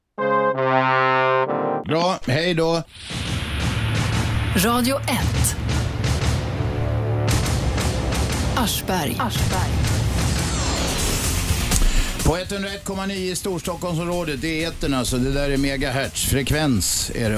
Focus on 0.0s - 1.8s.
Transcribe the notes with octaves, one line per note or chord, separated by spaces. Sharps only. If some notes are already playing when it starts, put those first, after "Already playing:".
C#3 G#3 C5
C3
A#2 D3 D#3 G3 C4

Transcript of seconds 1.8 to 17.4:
Bra, hej då. Radio 1. Aschberg. På 101,9 i Storstockholmsområdet, det är etern alltså. Det där är megahertz, frekvens är det.